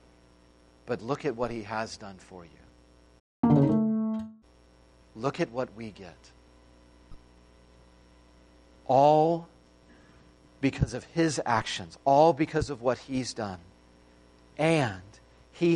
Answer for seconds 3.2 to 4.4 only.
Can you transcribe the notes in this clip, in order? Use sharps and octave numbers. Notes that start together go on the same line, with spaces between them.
A#3
D3
C#3
D#4
A3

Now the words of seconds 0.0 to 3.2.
But look at what He has done for you.